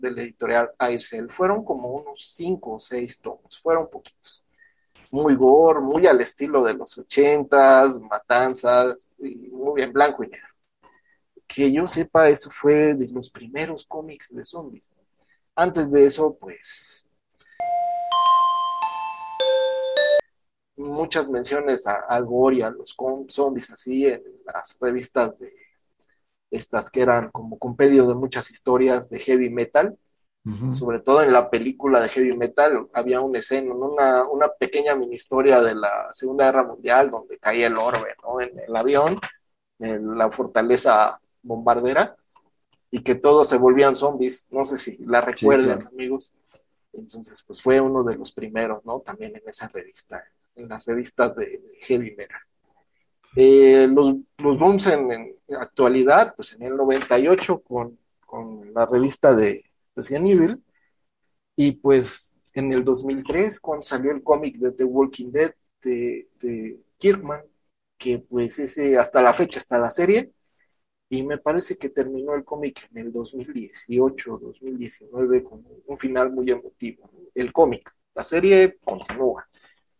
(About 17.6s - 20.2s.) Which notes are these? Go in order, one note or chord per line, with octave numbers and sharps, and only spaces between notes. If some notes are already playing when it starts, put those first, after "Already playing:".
Already playing: F5
C6
C6
A5
C5
D5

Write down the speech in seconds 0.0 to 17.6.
de la editorial Aircel. Fueron como unos cinco o seis tomos, fueron poquitos. Muy gore, muy al estilo de los ochentas, matanzas, muy bien, blanco y negro. Que yo sepa, eso fue de los primeros cómics de zombies. Antes de eso, pues,